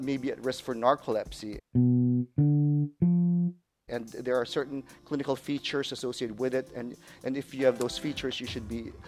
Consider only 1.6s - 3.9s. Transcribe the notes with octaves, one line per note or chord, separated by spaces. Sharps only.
B2
D3
F3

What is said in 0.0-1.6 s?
may be at risk for narcolepsy.